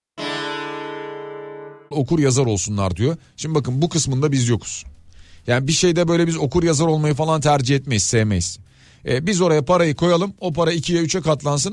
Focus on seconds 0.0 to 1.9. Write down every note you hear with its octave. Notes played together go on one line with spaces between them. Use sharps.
D3 G#3 E4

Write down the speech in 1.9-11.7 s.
okur yazar olsunlar diyor. Şimdi bakın bu kısmında biz yokuz. Yani bir şeyde böyle biz okur yazar olmayı falan tercih etmeyiz, sevmeyiz. Ee, biz oraya parayı koyalım, o para ikiye üçe katlansın,